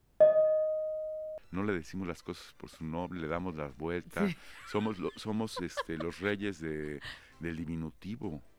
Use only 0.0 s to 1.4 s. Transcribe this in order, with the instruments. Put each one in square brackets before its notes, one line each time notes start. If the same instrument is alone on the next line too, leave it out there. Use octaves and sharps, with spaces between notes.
[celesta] D#5